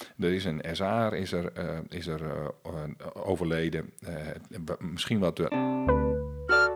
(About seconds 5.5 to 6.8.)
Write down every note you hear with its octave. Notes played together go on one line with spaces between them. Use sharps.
C3 D4
D2 B4
F#4 A4 D5 F6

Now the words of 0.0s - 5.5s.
Er is een SA'er is er, uh, is er uh, overleden. misschien wel